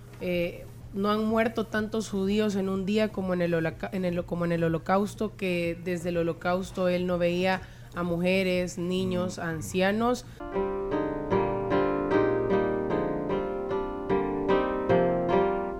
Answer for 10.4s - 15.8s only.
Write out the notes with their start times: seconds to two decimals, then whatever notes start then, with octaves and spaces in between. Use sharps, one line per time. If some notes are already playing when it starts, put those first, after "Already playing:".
Already playing: D4 F4
10.52 G3 C4 G4
10.91 D3 G#3 D#4
11.31 A#2 G3 A#3 F4
11.70 D3 G3 C4 F4
12.11 A#2 G#3 D#4 G4
12.50 G3 A#3 D#4
12.90 D3 F3 G#3 D#4
13.29 G3 C4 F4
13.69 G3 D4 F4
14.09 D3 G3 A#3
14.49 G3 C4 D#4 G4
14.89 C3 F3 A#3
15.29 G3 A#3 F4